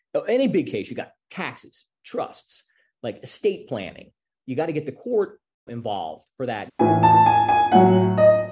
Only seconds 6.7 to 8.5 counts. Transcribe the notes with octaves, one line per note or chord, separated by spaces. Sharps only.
A2 E3 G#5
A5
G#5
G#5
A2 F#3 F#5
D#5